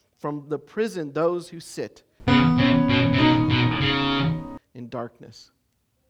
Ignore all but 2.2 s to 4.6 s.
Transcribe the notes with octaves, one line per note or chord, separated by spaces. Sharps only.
C#3 B3
C3 C#4
B2 C#4
C3
B2 D#4
B2
C#3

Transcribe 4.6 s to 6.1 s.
in darkness.